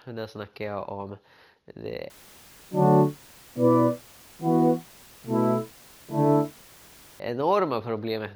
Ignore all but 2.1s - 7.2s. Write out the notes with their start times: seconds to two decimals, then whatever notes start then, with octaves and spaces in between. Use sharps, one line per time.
2.72 D3 F#3 A3 D4 F#4
3.56 B2 B3 E4 B4 D5
4.41 E3 B3 F#4
5.26 B2 A3 E4
6.10 D3 A3 E4